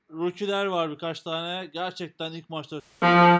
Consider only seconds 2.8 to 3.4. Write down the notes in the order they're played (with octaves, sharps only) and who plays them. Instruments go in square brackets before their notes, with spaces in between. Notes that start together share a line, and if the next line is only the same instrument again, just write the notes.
[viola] F3